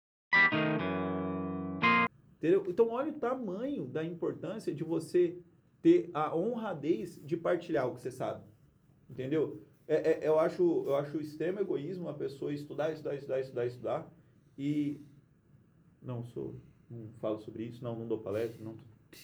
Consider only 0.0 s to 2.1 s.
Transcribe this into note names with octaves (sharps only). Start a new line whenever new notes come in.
E2 G3 D5 B5
D#3 A3 D#4
F#2 E3
F2 A#2 A#3 D#5 C6